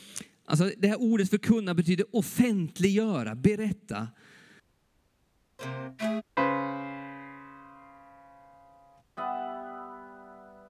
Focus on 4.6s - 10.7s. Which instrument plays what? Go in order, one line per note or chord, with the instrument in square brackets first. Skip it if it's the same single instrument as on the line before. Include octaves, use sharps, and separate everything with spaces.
[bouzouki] C3 A#3 C5
[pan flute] A3 [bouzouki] E4 F#4 G#4
[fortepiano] C#3 B4 C5
[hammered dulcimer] G3 B3 E5 F#5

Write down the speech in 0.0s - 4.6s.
Alltså det här ordet förkunna betyder offentliggöra, berätta.